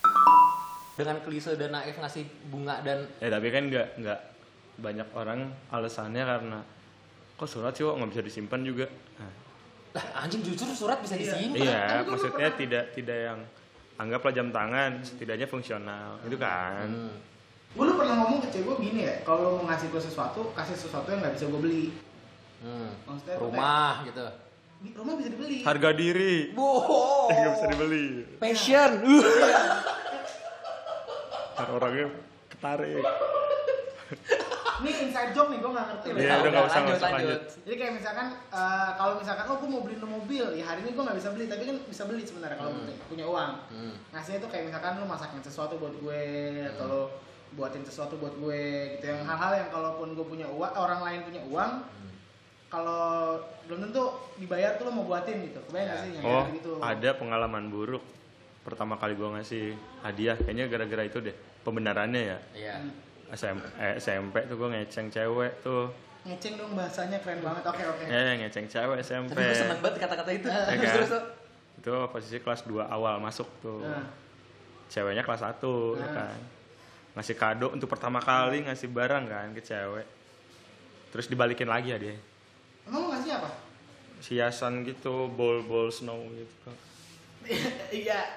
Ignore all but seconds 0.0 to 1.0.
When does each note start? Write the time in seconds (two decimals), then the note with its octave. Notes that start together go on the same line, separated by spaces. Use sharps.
0.04 E6
0.16 D6
0.27 B5